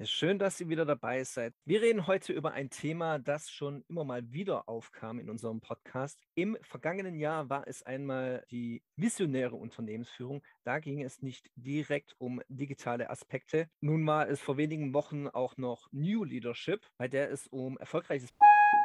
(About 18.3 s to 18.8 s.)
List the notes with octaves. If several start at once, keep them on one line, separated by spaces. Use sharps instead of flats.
G#5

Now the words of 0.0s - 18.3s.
Schön, dass ihr wieder dabei seid. Wir reden heute über ein Thema, das schon immer mal wieder aufkam in unserem Podcast. Im vergangenen Jahr war es einmal die visionäre Unternehmensführung. Da ging es nicht direkt um digitale Aspekte. Nun war es vor wenigen Wochen auch noch New Leadership, bei der es um erfolgreiches